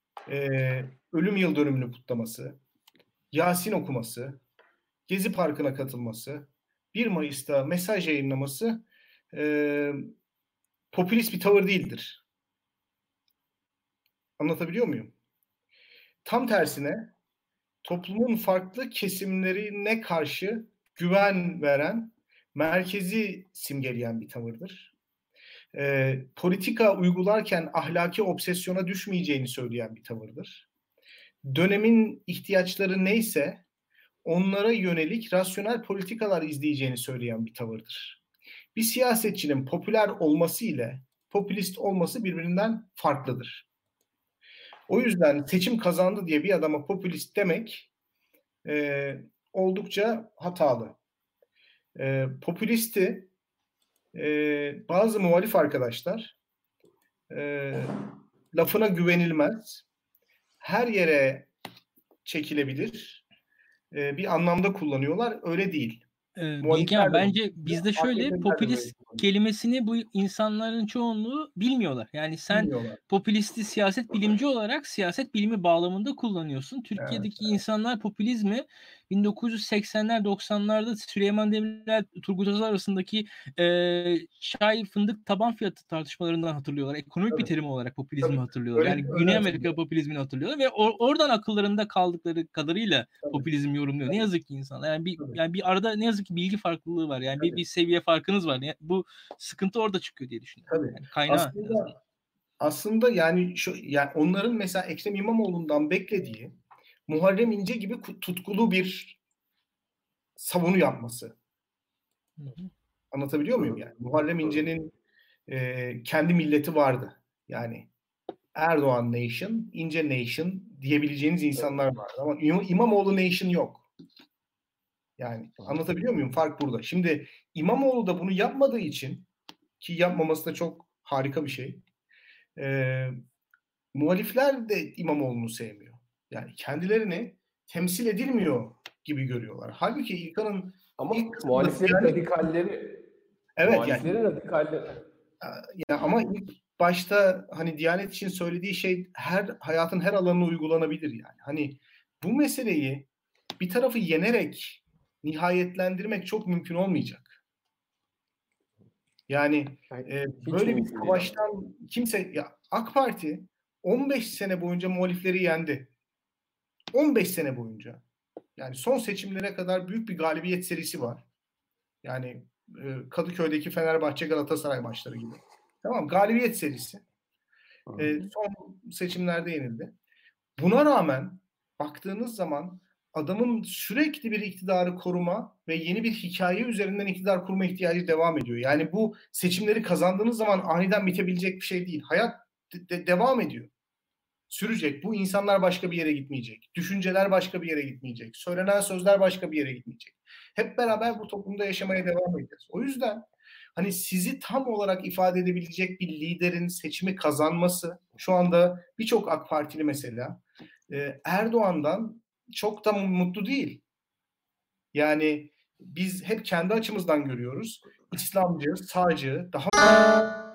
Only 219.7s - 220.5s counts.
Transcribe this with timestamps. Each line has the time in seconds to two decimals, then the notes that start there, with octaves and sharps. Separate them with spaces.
219.73 G#4
219.77 D4
219.82 G#3
219.86 A3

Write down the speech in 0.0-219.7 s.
e, ölüm yıl dönümünü kutlaması, Yasin okuması, Gezi Parkı'na katılması, 1 Mayıs'ta mesaj yayınlaması e, popülist bir tavır değildir. Anlatabiliyor muyum? Tam tersine toplumun farklı kesimlerine karşı güven veren, merkezi simgeleyen bir tavırdır. E, politika uygularken ahlaki obsesyona düşmeyeceğini söyleyen bir tavırdır. Dönemin ihtiyaçları neyse onlara yönelik rasyonel politikalar izleyeceğini söyleyen bir tavırdır. Bir siyasetçinin popüler olması ile popülist olması birbirinden farklıdır. O yüzden seçim kazandı diye bir adama popülist demek e, oldukça hatalı. E, popülisti e, bazı muhalif arkadaşlar e, lafına güvenilmez, her yere çekilebilir, e, bir anlamda kullanıyorlar. Öyle değil. Ee, Bilgen, bence bizde şöyle popülist kelimesini bu insanların çoğunluğu bilmiyorlar. Yani sen bilmiyorlar. popülisti siyaset bilimci olarak siyaset bilimi bağlamında kullanıyorsun. Türkiye'deki evet, insanlar popülizmi 1980'ler 90'larda Süleyman Demirel Turgut Özal arasındaki e, çay fındık taban fiyatı tartışmalarından hatırlıyorlar. Ekonomik Tabii. bir terim olarak popülizmi Tabii. hatırlıyorlar. Öyle, yani öyle Güney Amerika popülizmini hatırlıyorlar ve or- oradan akıllarında kaldıkları kadarıyla Tabii. popülizm yorumluyor. Ne yazık ki insanlar. Yani bir yani bir arada ne yazık ki bilgi farklılığı var. Yani bir, bir seviye farkınız var. Yani bu sıkıntı orada çıkıyor diye düşünüyorum. Tabii. Yani kaynağı aslında, aslında yani şu yani onların mesela Ekrem İmamoğlu'ndan beklediği Muharrem İnce gibi tutkulu bir savunu yapması. Hı hı. Anlatabiliyor muyum yani? Muharrem İnce'nin e, kendi milleti vardı. Yani Erdoğan Nation, İnce Nation diyebileceğiniz insanlar var. Ama İmamoğlu Nation yok. Yani anlatabiliyor muyum? Fark burada. Şimdi İmamoğlu da bunu yapmadığı için ki yapmaması da çok harika bir şey. E, muhalifler de İmamoğlu'nu sevmiyor. Yani kendilerini temsil edilmiyor gibi görüyorlar. Halbuki İlkan'ın ama muhaliflerin yani, radikalleri evet muhaliflerin yani, radikalleri ya ama ilk başta hani Diyanet için söylediği şey her hayatın her alanına uygulanabilir yani. Hani bu meseleyi bir tarafı yenerek nihayetlendirmek çok mümkün olmayacak. Yani e, böyle bir savaştan kimse ya AK Parti 15 sene boyunca muhalifleri yendi. 15 sene boyunca. Yani son seçimlere kadar büyük bir galibiyet serisi var. Yani E, Kadıköy'deki Fenerbahçe Galatasaray maçları gibi. Tamam galibiyet serisi. E, son seçimlerde yenildi. Buna rağmen baktığınız zaman adamın sürekli bir iktidarı koruma ve yeni bir hikaye üzerinden iktidar kurma ihtiyacı devam ediyor. Yani bu seçimleri kazandığınız zaman aniden bitebilecek bir şey değil. Hayat de- devam ediyor. Sürecek. Bu insanlar başka bir yere gitmeyecek. Düşünceler başka bir yere gitmeyecek. Söylenen sözler başka bir yere gitmeyecek. Hep beraber bu toplumda yaşamaya devam edeceğiz. O yüzden hani sizi tam olarak ifade edebilecek bir liderin seçimi kazanması şu anda birçok AK Partili mesela e, Erdoğan'dan çok da mutlu değil. Yani biz hep kendi açımızdan görüyoruz. İslamcı, sağcı, daha